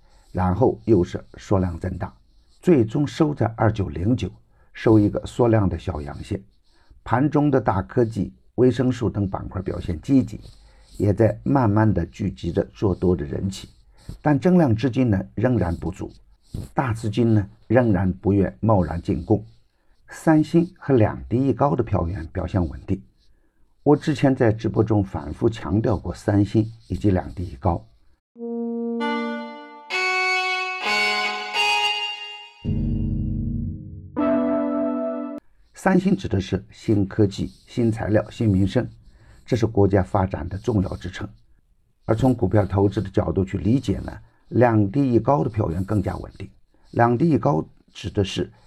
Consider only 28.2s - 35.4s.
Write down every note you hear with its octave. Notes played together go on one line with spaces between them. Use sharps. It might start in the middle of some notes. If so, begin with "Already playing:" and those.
A#3
D4
F#4
G#3 F#5
G#4 A#5
F#1 D#2 G#2
B3 D4 E5